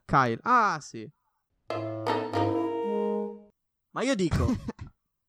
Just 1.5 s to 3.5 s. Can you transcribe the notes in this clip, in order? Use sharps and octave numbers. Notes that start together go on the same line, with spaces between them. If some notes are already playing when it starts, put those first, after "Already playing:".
A2 F4 E5
B3 D#4 A4
G#2 C#3 A#3 D#4 E4
A#4
G#3